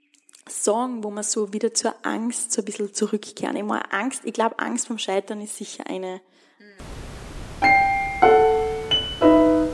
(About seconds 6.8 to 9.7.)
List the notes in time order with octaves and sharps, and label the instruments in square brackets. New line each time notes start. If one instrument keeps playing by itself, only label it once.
[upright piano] G5 C7
A4 F#5
F#7
D#4 B4 E5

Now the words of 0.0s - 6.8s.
sagen, wo man so wieder zur Angst so ein bisschen zurückkehren? Ich meine, Angst, ich glaube, Angst vom Scheitern ist sicher eine mhm.